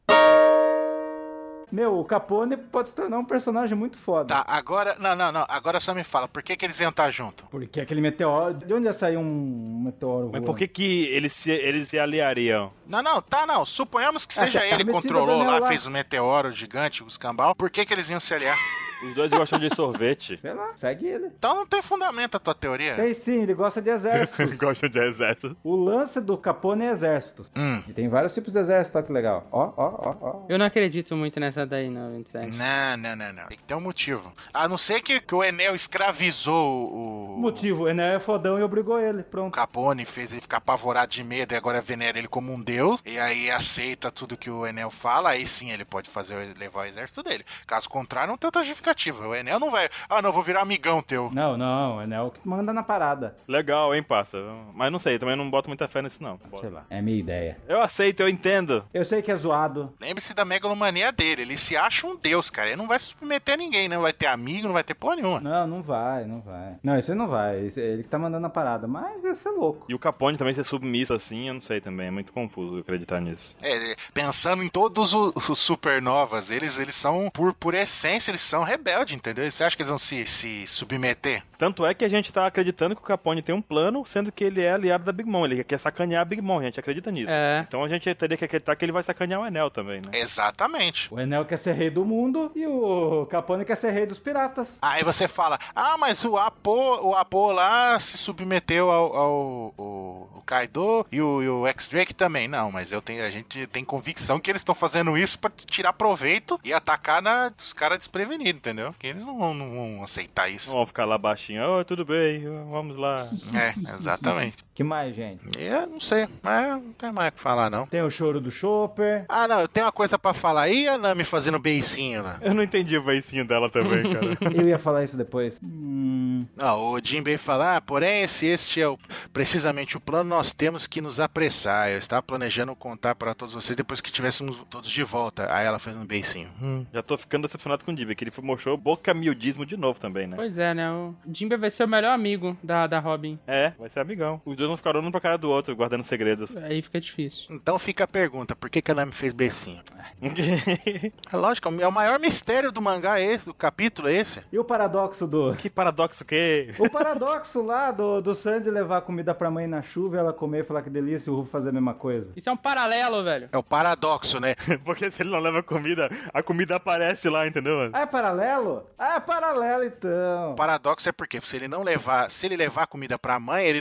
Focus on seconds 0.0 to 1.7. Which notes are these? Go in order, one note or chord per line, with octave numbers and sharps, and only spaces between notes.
D#4 A#4 C#5 D#5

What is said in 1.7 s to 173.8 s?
Meu, o Capone pode se tornar um personagem muito foda. Tá, agora. Não, não, não. Agora só me fala, por que, que eles iam estar junto? Porque aquele meteoro. De onde ia sair um meteoro? Mas voando? por que que eles se, eles se aliariam? Não, não, tá, não. Suponhamos que Ah, seja tá ele que controlou lá, lá. fez o meteoro gigante, os cambal. Por que, que eles iam se aliar? Os dois gostam de sorvete. Sei lá, segue ele. Então não tem fundamento a tua teoria. Tem sim, ele gosta de exércitos. gostam de exército. o lance do Capone é exércitos. Hum. E tem vários tipos de exército, ó que legal. Ó, ó, ó, ó. Eu não acredito muito nessa daí, não, 27. Não, não, não, não. Tem que ter um motivo. A não ser que, que o Enel escravizou o. O motivo, o Enel é fodão e obrigou ele. O Pronto. Capone fez ele ficar apavorado de medo e agora venera ele como um deus. E aí aceita tudo que o Enel fala. Aí sim ele pode fazer levar o exército dele. Caso contrário, não tem outra justificativa. O Enel não vai. Ah, não, vou virar amigão teu. Não, não, o Enel que manda na parada. Legal, hein, parça? Mas não sei, também não boto muita fé nisso, não. Sei lá, é minha ideia. Eu aceito, eu entendo. Eu sei que é zoado. Lembre-se da megalomania dele. Ele se acha um deus, cara. Ele não vai se submeter a ninguém. Não vai ter amigo, não vai ter porra nenhuma. Não, não vai, não vai. Não, isso aí não vai. Isso é ele que tá mandando a parada. Mas ia ser louco. E o Capone também ser submisso assim, eu não sei também. É muito confuso acreditar nisso. É, pensando em todos o- os supernovas, eles, eles são, por, por essência, eles são rebeldes, entendeu? Você acha que eles vão se, se submeter? Tanto é que a gente tá acreditando que o Capone tem um plano, sendo que ele é aliado da Big Mom. Ele quer sacanear a Big Mom, a gente acredita nisso. É. Então a gente teria que acreditar que ele vai sacanear o Enel também, né? Exatamente. O Enel quer ser rei do mundo e o Capone quer ser rei dos piratas. Aí você fala, ah, mas o Apo, o Apo lá se submeteu ao, ao, ao- o Kaido e o, e o X-Drake também. Não, mas eu tenho, a gente tem convicção que eles estão fazendo isso pra tirar proveito e atacar na, os caras desprevenidos. Entendeu? Porque eles não vão, não vão aceitar Não isso. vão ficar lá baixinho. Oi, tudo bem, vamos lá. É, exatamente. Que mais, gente? Eu não sei, mas não tem mais o que falar, não. Tem o choro do Chopper. Ah, não, eu tenho uma coisa pra falar. E a Nami fazendo beicinho lá? Eu não entendi o beicinho dela também, cara. Eu ia falar isso depois. Hum, Não, o Jinbei fala, ah, porém, se este é o, precisamente o plano, nós temos que nos apressar. Eu estava planejando contar para todos vocês depois que tivéssemos todos de volta. Aí ela fez um beicinho. Hum. Já tô ficando decepcionado com o Dibby, que ele mostrou boca miudismo de novo também, né? Pois é, né? O Jimbe vai ser o melhor amigo da, da Robin. É, vai ser amigão. Os dois vão ficar olhando pra cara do outro, guardando segredos. Aí fica difícil. Então fica a pergunta, por que, que a Nami fez beicinho? É lógico, é o maior mistério do mangá esse, do capítulo é esse. E o paradoxo do. que paradoxo que O paradoxo lá do, do Sandy levar comida pra mãe na chuva e ela comer e falar que delícia e o Ruff fazer a mesma coisa. Isso é um paralelo, velho. É o paradoxo, né? Porque se ele não leva comida, a comida aparece lá, entendeu? mano? Ah, é paralelo? Ah, é paralelo então. O paradoxo é porque se ele não levar, se ele levar comida pra mãe, ele